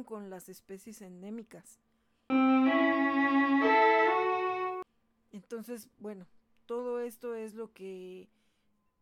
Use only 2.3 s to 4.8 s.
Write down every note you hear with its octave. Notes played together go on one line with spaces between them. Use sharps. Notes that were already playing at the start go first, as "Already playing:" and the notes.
Already playing: C4
C#4 E4
E4 A4
F#4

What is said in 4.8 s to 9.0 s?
Entonces, bueno, todo esto es lo que